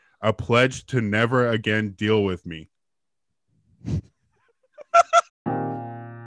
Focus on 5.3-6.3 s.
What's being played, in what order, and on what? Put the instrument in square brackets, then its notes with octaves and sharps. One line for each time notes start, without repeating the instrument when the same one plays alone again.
[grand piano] A#2 [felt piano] D#3 C4 G4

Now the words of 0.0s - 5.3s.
a pledge to never again deal with me.